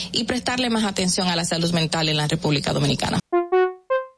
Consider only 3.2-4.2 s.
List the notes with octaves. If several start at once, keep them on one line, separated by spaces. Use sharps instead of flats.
F4
F#4
C5